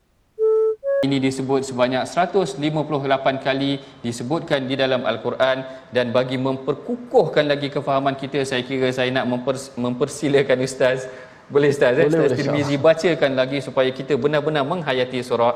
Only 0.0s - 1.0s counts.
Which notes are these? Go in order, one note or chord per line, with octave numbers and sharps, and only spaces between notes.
A4
C#5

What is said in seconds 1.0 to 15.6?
ini disebut sebanyak 158 kali disebutkan di dalam Al-Quran dan bagi memperkukuhkan lagi kefahaman kita saya kira saya nak mempers- mempersilakan Ustaz Eh? Boleh Ustaz, boleh, Ustaz Tirmizi bacakan lagi supaya kita benar-benar menghayati surah